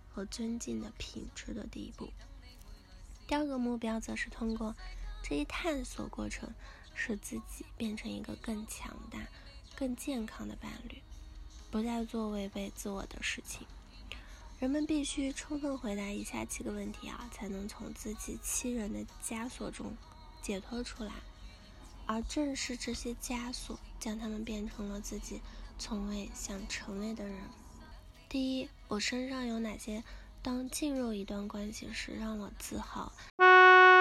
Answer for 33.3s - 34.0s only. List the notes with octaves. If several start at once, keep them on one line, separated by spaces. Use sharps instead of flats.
F#4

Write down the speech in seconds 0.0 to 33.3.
和尊敬的品质的第一步。第二个目标则是通过这一探索过程，使自己变成一个更强大、更健康的伴侣，不再做违背自我的事情。人们必须充分回答以下七个问题啊，才能从自欺欺人的枷锁中解脱出来。而正是这些枷锁，将他们变成了自己从未想成为的人。第一，我身上有哪些当进入一段关系时让我自豪，